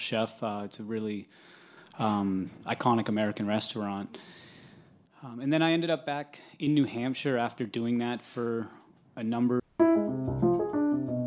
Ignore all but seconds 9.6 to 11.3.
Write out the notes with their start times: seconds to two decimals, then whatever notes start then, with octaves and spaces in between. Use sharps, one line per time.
9.79 E4
9.95 G#3
10.08 C3
10.27 C2
10.42 F3
10.59 G#4
10.73 D4
10.91 C3
11.08 B2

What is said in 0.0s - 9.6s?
chef. Uh, it's a really um, iconic American restaurant. Um, and then I ended up back in New Hampshire after doing that for a number